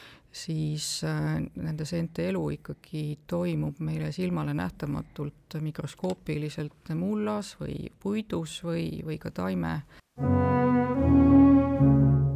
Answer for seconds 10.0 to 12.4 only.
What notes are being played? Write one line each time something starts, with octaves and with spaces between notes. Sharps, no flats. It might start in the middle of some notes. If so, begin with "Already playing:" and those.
F#2 C#3 B3
E2 B2 C#4
D2 C#3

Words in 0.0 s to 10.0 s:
siis äh, nende seente elu ikkagi toimub meile silmale nähtamatult mikroskoopiliselt mullas või puidus või, või ka taime,